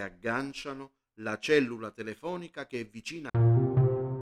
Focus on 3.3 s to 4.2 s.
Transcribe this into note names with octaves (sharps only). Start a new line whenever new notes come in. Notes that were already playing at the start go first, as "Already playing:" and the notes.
A#2
C3
C3